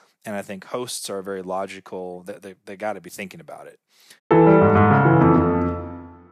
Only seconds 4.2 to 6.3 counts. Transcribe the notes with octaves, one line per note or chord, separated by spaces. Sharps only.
E3 A4
G3
G#2
G#2
C#3
E3
F2
F2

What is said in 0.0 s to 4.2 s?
and I think hosts are very logical. They they, they got to be thinking about it